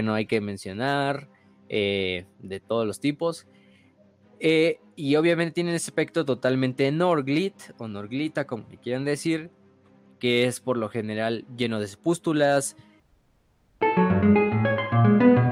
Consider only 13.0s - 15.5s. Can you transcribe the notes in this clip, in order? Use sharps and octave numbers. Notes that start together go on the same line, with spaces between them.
A4
F#3
G2
G#3
G#4
A2
C#5
C6
A#2
G#3
B3
B2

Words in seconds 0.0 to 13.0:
no hay que mencionar, eh, de todos los tipos. Eh, y obviamente tienen ese aspecto totalmente Norglit o Norglita, como le quieran decir, que es por lo general lleno de espústulas,